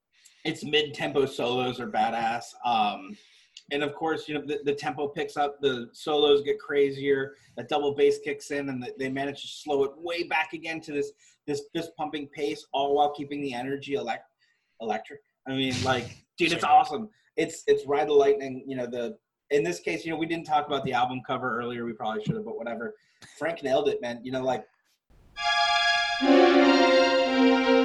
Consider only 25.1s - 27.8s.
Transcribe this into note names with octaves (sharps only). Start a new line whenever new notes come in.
F5 G#5 D6 G#6
C4 C#4 F4 F#4 D5
C5 F5 A#5 F6
C4 A#4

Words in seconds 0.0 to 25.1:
its mid-tempo solos are badass um and of course, you know the, the, tempo picks up, the solos get crazier, that double bass kicks in, and the, they manage to slow it way back again to this this fist pumping pace, all while keeping the energy elect, electric. I mean, like, dude, it's awesome. It's it's ride the lightning. You know the in this case, you know we didn't talk about the album cover earlier. We probably should have, but whatever. Frank nailed it, man. You know, like